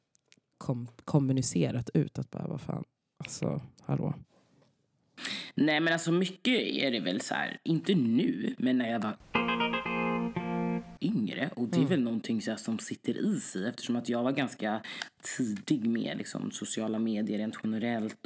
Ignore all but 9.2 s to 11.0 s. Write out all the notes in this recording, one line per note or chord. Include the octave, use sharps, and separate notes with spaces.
F3 A#3 G#4 C5
G#4 C5
A#4 D#5
G#4 C5
F3 A#3 G#4 C5
F3 A#3